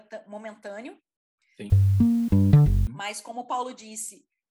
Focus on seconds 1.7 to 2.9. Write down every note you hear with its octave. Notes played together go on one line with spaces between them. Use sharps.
G2
A#3
G2
D3
F#1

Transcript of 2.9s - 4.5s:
mas como o Paulo disse,